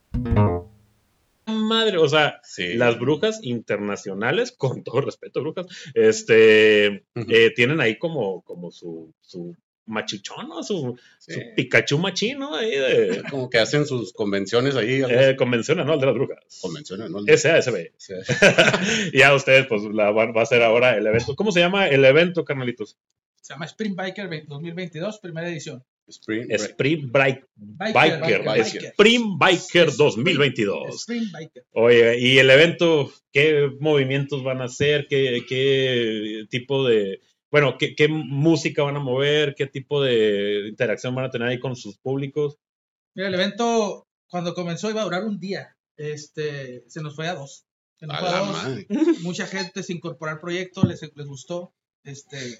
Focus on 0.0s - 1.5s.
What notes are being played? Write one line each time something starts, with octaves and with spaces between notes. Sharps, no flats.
B2
A#2
F#2
G#2
F2